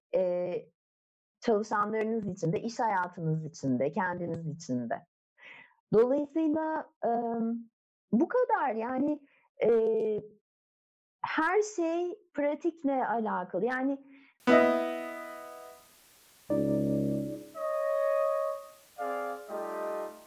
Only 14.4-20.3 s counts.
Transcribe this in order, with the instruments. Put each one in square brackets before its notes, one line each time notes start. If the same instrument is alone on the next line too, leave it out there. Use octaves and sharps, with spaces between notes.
[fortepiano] B3 E4 D#5
[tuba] C#2 [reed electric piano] D#4 D5
[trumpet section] C#5 D#5
C4 G#4 D5 F5
G3 A3 D#4 F4 G4 D#5